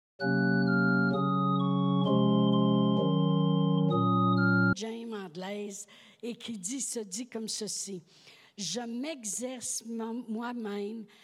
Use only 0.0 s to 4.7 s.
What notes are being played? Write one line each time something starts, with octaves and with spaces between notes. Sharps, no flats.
C3 F#3 A#3 C#4 F#6
F6
C#3 F#3 C#4 D#6
C#6
C3 F3 G#3 C#4 C6
C6
D#3 F#3 C#4
A#2 F#3 C#4 D#6
F6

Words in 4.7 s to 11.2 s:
James anglaise et qui dit, se dit comme ceci. Je m'exerce moi-même